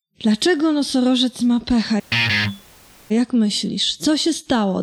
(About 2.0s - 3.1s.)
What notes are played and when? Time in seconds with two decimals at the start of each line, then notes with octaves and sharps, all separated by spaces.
2.12 A#2
2.30 G#2